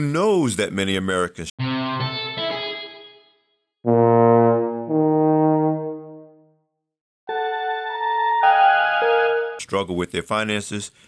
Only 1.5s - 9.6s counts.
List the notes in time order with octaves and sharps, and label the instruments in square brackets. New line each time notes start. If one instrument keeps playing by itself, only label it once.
[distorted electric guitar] C3
A4
E4
G#4
[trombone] A#2
D#3
[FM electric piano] A4 [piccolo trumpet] F#5 [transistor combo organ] A5
[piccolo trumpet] A#5
[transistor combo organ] D#5 F5 G#5 [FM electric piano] G5 [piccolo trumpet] F#6
[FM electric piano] A#4